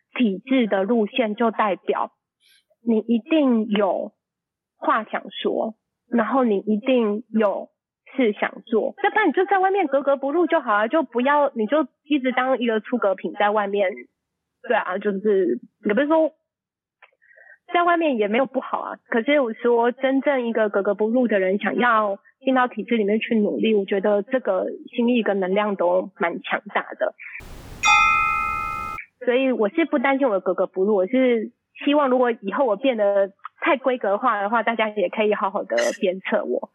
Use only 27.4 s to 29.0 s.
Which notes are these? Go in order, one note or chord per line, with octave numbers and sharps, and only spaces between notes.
G#5 A5 D#6 E6 C7 D#7